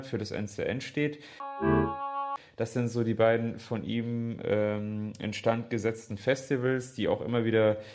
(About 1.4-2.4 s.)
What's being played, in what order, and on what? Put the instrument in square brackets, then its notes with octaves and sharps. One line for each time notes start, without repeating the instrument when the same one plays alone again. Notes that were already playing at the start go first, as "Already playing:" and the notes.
Already playing: [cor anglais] C#4
[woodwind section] E2 D3 A3 E4 G4